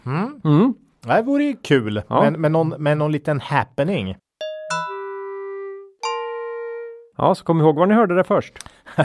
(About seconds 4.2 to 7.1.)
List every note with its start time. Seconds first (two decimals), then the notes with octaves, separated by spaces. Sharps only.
4.41 D#5
4.70 E3 B5 E6 F#6
4.87 G4
6.03 A#4 A5 C6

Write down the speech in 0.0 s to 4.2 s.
Mm. Mm. Det vore ju kul. Ja. Men, med, någon, med någon liten happening.